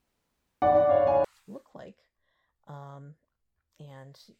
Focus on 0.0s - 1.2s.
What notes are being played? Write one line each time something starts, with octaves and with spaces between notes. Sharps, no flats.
D5 F#5
C#5 F5
G#5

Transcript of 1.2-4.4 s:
look like. Um, and